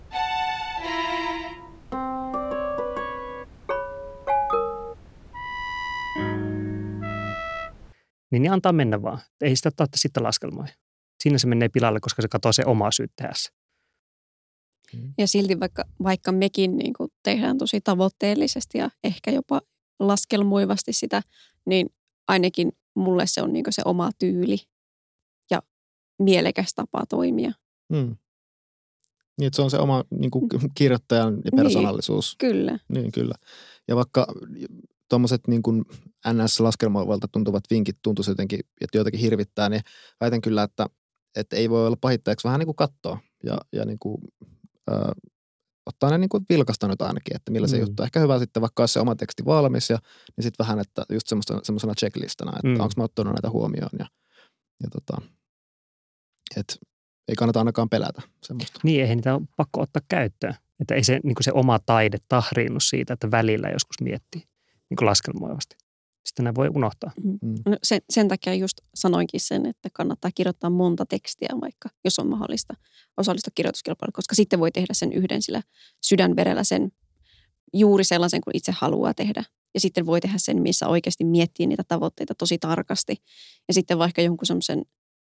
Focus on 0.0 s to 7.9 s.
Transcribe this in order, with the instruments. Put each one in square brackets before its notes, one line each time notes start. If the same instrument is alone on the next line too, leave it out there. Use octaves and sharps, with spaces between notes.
[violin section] F#5 A5
E4 F4 A#5
[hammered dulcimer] C4
D5
C#5
B4
C#5
[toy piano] G#4 C#5 B5
C#5 F5 G#5
A#4 D#6
[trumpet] B5
[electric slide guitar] G#2 F#3 D#4
[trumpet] E5